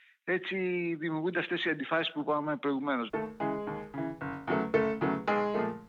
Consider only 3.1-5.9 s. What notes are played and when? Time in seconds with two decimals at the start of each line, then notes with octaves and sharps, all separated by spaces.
3.13 D#2 A3 A4
3.40 C#3 E3 G#3 G#4
3.67 D#2
3.94 C#3 E3
4.21 F#1
4.47 E2 C#3 F#3 A3
4.74 F#1 A3 A4
5.01 E2 C#3 F#3 A3
5.27 B1 G#3 G#4
5.54 A#2 F3 A3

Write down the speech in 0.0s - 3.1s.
έτσι δημιουργούνται αυτές οι αντιφάσεις που είπαμε προηγουμένως.